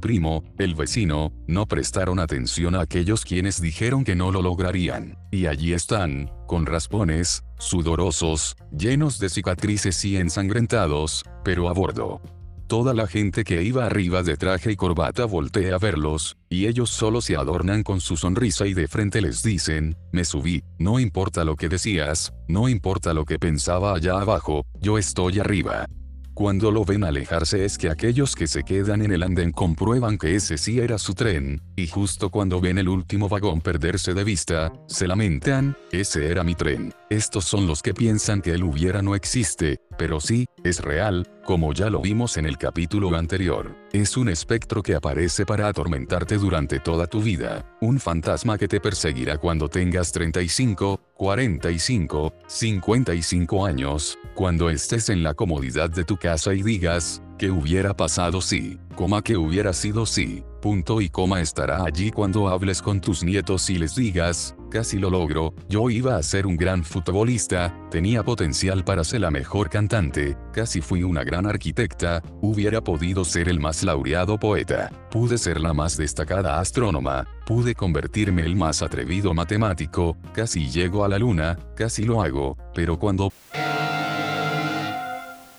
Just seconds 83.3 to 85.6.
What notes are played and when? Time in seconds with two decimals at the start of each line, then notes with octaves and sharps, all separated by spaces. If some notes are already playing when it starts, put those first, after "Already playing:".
83.54 G#2 D3 D#3 C4 F5 F#5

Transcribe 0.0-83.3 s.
primo, el vecino, no prestaron atención a aquellos quienes dijeron que no lo lograrían. Y allí están, con raspones, sudorosos, llenos de cicatrices y ensangrentados, pero a bordo. Toda la gente que iba arriba de traje y corbata voltea a verlos, y ellos solo se adornan con su sonrisa y de frente les dicen, me subí, no importa lo que decías, no importa lo que pensaba allá abajo, yo estoy arriba. Cuando lo ven alejarse es que aquellos que se quedan en el andén comprueban que ese sí era su tren, y justo cuando ven el último vagón perderse de vista, se lamentan, ese era mi tren. Estos son los que piensan que el hubiera no existe, pero sí, es real, como ya lo vimos en el capítulo anterior. Es un espectro que aparece para atormentarte durante toda tu vida, un fantasma que te perseguirá cuando tengas 35, 45, 55 años, cuando estés en la comodidad de tu casa y digas, ¿qué hubiera pasado si, coma que hubiera sido si, punto y coma estará allí cuando hables con tus nietos y les digas, casi lo logro, yo iba a ser un gran futbolista, tenía potencial para ser la mejor cantante, casi fui una gran arquitecta, hubiera podido ser el más laureado poeta, pude ser la más destacada astrónoma, pude convertirme el más atrevido matemático, casi llego a la luna, casi lo hago, pero cuando